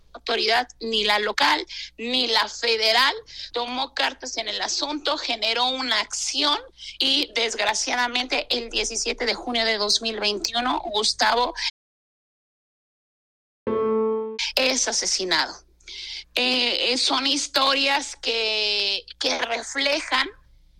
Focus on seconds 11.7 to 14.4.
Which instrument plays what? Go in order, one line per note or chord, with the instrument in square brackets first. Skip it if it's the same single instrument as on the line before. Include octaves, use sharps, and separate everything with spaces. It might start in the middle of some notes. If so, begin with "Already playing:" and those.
[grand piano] A3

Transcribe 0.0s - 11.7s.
autoridad, ni la local ni la federal, tomó cartas en el asunto, generó una acción y desgraciadamente el 17 de junio de 2021 Gustavo